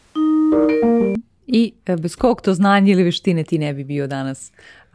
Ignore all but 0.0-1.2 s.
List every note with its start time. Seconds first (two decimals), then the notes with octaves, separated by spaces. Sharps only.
0.15 D#4
0.52 E4 A#4 D5
0.69 A#4 D7
0.82 A#3
1.00 G3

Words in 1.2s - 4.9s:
I e, bez kog to znanja ili veštine ti ne bi bio danas